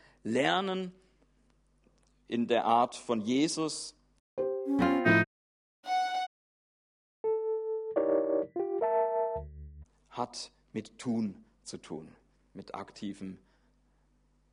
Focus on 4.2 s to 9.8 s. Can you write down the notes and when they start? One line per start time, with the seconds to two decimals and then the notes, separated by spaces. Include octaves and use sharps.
4.38 G4 C5
4.66 C#4
4.79 B3 C4 F4
5.05 A2 F3 D#4 E4 E5
5.87 F#5
7.24 A4
7.96 D#4 E4 G4 A#4 C#5 D5
8.56 F4 G4
8.81 A#4 E5 A5
9.36 D2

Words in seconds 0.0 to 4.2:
Lernen in der Art von Jesus